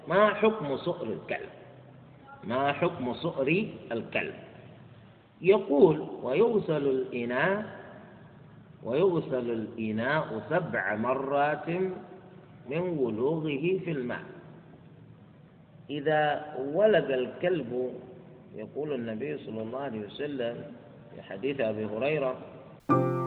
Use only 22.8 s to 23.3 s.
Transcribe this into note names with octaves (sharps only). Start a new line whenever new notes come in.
C3 F3 C4 D6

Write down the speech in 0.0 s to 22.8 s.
ما حكم سؤر الكلب؟ ما حكم سؤر الكلب؟ يقول ويغسل الإناء ويغسل الإناء سبع مرات من ولوغه في الماء. إذا ولد الكلب يقول النبي صلى الله عليه وسلم في حديث أبي هريرة